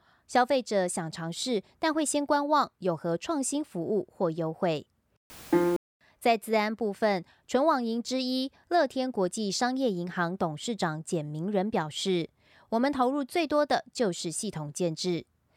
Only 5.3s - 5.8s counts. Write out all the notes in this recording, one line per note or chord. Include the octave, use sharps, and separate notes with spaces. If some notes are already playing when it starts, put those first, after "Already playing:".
F3